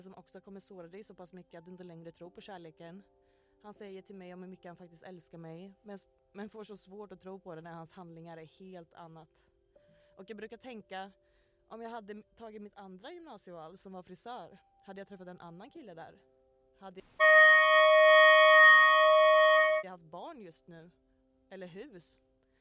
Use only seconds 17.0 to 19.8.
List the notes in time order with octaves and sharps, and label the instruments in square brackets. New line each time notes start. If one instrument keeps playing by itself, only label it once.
[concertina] D#5 C#6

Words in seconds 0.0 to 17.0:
som också kommer såra dig så pass mycket att du inte längre tror på kärleken. Han säger till mig om hur mycket han faktiskt älskar mig men, men får så svårt att tro på det när hans handlingar är helt annat. Och jag brukar tänka, om jag hade tagit mitt andra gymnasieval som var frisör, hade jag träffat en annan kille där? Hade